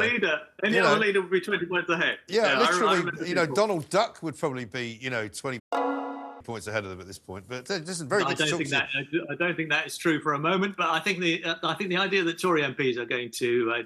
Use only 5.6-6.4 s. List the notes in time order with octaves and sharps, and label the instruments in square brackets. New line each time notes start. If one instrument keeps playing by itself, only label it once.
[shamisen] B3 C#4 F5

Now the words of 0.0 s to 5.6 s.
leader, any you other know. leader would be 20 points ahead. Yeah, I- I literally, you know, Donald Duck would probably be, you know, 20